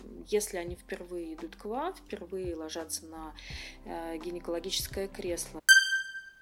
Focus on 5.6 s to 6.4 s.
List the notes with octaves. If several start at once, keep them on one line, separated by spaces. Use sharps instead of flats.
G6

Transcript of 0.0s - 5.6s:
если они впервые идут к вам, впервые ложатся на э, гинекологическое кресло?